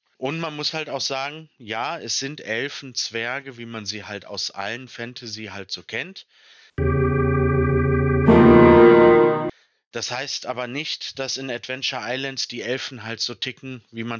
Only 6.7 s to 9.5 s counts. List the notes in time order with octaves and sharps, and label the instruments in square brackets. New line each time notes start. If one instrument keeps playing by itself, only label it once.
[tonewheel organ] E2 C#3 G4
[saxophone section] B2 D#3 [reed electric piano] F3 A3 A#3 [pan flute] F4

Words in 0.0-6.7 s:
Und man muss halt auch sagen, ja, es sind Elfen, Zwerge, wie man sie halt aus allen Fantasy halt so kennt.